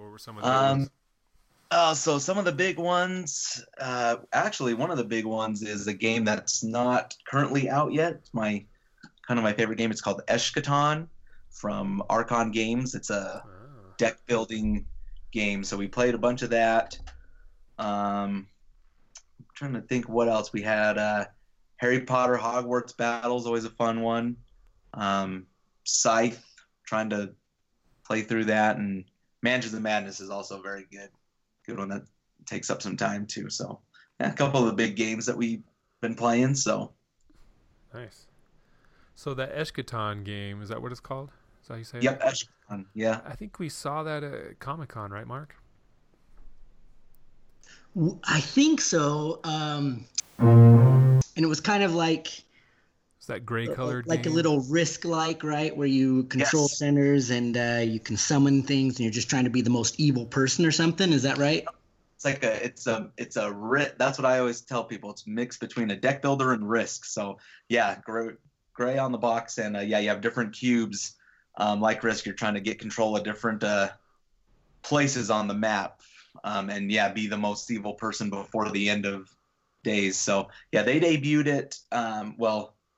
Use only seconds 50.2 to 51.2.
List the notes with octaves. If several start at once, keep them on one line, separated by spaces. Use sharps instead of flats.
A#2
C3